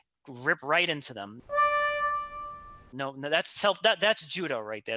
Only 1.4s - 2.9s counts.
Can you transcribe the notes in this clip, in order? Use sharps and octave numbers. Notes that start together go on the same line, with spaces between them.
D5